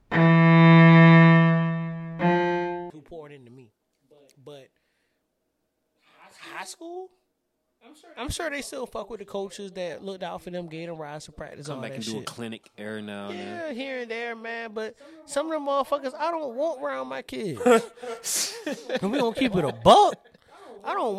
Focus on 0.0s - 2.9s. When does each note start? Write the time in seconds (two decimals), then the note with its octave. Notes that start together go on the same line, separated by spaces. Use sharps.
0.11 E3
2.20 F3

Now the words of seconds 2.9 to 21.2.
who poured into me. But high school, I'm sure they still fuck with the coaches that looked out for them, gave them rides to practice. Come all back that and do shit. a clinic every now and then. Yeah, here and there, man. But some of them motherfuckers, I don't want around my kids. and we gonna keep it a buck. I don't